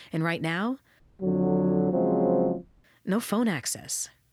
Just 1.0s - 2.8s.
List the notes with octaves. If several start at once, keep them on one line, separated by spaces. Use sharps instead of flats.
F2 D3 F#3
C#3 F3 F#3 G#3 C4